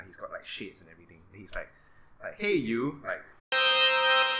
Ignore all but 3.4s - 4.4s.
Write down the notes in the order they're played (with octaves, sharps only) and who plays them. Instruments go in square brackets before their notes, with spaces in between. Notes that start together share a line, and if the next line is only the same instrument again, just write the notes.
[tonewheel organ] C5 G5 A#5 D#6 E6 G6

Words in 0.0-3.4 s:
Uh. He's got like shades and everything. He's like, like hey you, like